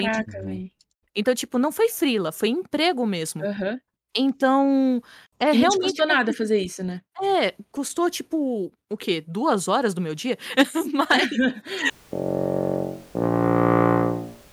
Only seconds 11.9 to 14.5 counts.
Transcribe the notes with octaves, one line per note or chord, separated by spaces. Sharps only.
F#1
A#1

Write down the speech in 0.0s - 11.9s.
Caraca, velho. Então, tipo, não foi frila, foi emprego mesmo. Aham. Então, é E não te realmente. custou nada fazer isso, né? É, custou, tipo, o quê? Duas horas do meu dia? mas,